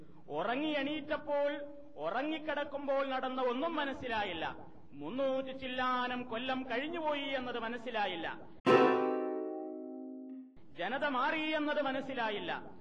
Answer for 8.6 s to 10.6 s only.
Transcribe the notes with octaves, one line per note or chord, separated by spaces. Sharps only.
C4 D#4 F#4 G4 A4 B4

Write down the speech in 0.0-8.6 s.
ഉറങ്ങി എണീറ്റപ്പോൾ ഉറങ്ങിക്കിടക്കുമ്പോൾ നടന്ന ഒന്നും മനസ്സിലായില്ല. മുന്നൂറ്റി ചില്ലാനം കൊല്ലം കഴിഞ്ഞുപോയി എന്നത് മനസ്സിലായില്ല.